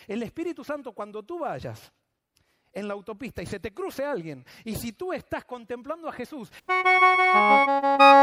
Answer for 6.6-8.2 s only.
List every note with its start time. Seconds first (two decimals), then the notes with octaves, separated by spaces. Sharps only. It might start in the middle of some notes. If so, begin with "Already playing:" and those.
6.69 F#4 F#5
6.84 F#4 C#6
7.01 F#4
7.18 F#4
7.34 G#3
7.50 C#4
7.67 C#4
7.82 C#4
7.99 C#4 D#6